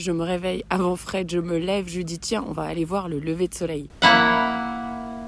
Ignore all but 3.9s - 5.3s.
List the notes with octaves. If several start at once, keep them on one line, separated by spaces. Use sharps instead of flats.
A#3 E4 F#5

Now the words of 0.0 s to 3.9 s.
Je me réveille avant Fred, je me lève, je lui dis tiens, on va aller voir le lever de soleil.